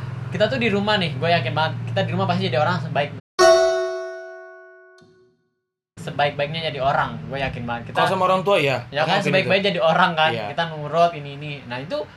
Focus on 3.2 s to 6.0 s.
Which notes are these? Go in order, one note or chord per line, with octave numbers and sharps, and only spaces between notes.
F#4 E5 F#5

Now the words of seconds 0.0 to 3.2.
kita tuh di rumah nih gue yakin banget kita di rumah pasti jadi orang sebaik